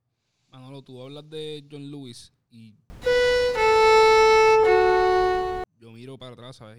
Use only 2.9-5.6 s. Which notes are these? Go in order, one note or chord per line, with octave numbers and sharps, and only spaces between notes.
B4
A4
F#4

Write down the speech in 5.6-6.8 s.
yo miro para atrás, ¿sabes?